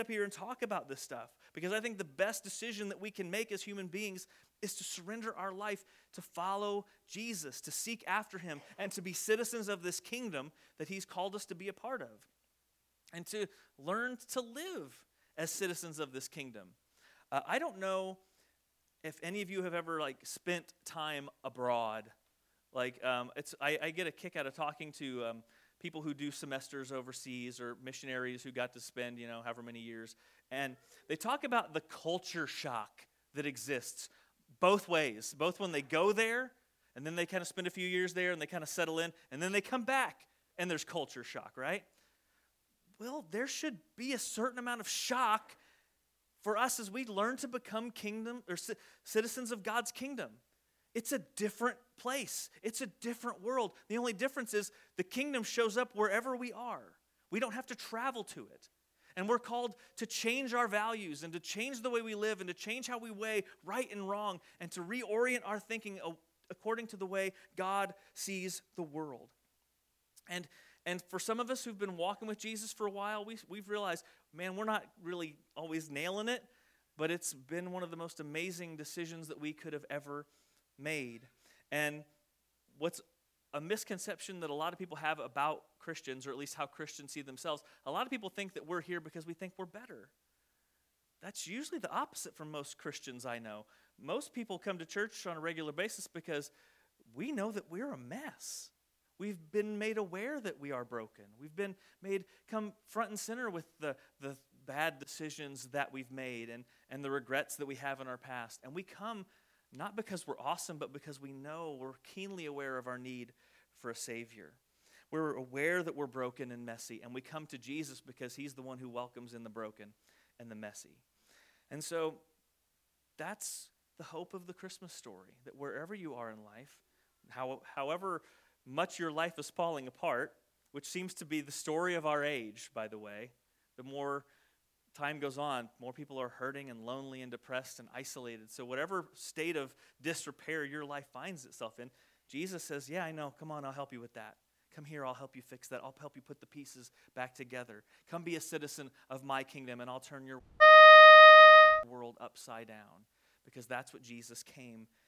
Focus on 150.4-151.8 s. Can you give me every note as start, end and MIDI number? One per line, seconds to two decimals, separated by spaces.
150.62 151.80 75